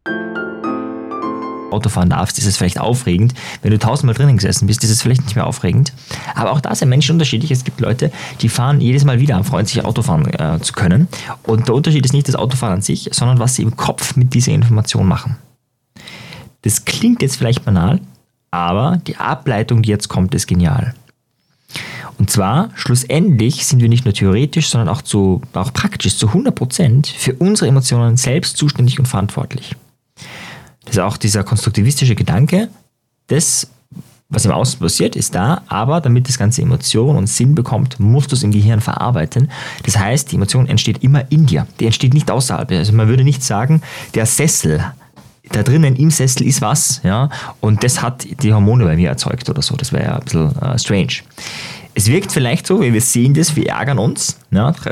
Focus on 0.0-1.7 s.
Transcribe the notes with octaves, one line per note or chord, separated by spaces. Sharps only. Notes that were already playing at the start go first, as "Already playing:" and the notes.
A2 F3 A3 G6
F6
A2 A3 C4 D#6
D6
A2 A3 C4 C6
C6